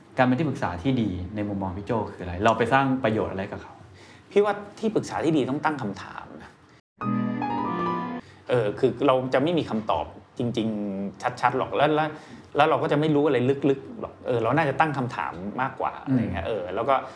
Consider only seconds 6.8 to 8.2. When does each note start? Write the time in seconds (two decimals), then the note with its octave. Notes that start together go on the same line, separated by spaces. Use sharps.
7.01 B2 G#3 D4 D#6
7.42 G#5
7.50 A#5
7.58 B5
7.65 F3 B3 F4 D6
7.79 D6
7.86 B5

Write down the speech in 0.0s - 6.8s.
การเป็นที่ปรึกษาที่ดีในมุมมองพี่โจคืออะไร เราไปสร้างประโยชน์อะไรกับเขาพี่ว่าที่ปรึกษาที่ดีต้องตั้งคำถามนะ